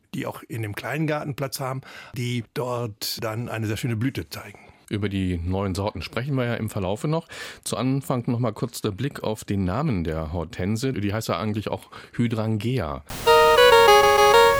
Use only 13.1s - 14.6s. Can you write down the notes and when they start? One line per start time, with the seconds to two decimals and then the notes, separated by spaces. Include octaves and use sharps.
13.27 A#4 D#5
13.57 B4 C#5
13.72 A#4
13.88 G#4
14.03 G#4
14.18 G#4 C#5
14.34 A#4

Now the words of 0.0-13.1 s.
die auch in dem kleinen Garten Platz haben, die dort dann eine sehr schöne Blüte zeigen. Über die neuen Sorten sprechen wir ja im Verlaufe noch. Zu Anfang noch mal kurz der Blick auf den Namen der Hortense. Die heißt ja eigentlich auch Hydrangea.